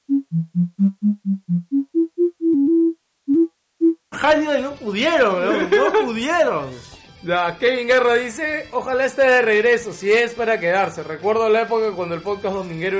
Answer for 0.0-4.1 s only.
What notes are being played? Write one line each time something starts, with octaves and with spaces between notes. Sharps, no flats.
C#4
E3
F3
G3
G#3
G3
F3
C#4
E4
F4
E4
C#4
E4
C#4
E4
E4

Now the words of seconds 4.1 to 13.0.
Hannibal y no pudieron, weón. No pudieron. Ya, Kevin Guerra dice, ojalá esté de regreso, si es para quedarse. Recuerdo la época cuando el podcast dominguero